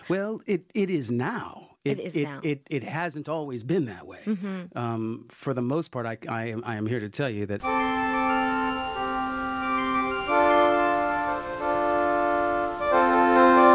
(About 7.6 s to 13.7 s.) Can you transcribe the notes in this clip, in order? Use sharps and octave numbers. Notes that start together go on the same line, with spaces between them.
C4 A4 D6
C6
A5
D6
F6
C4 G4
D6
C6
D6
F6
D4 F4 A4 D6
C6
A5
D5
C5
C5
D4 F4 A4
D5
C4 F4 A4 C5
C5
A4
C5
D5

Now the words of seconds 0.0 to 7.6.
Well, it, it is now. It is it, now. It, it hasn't always been that way. Um, for the most part, I, I, am, I am here to tell you that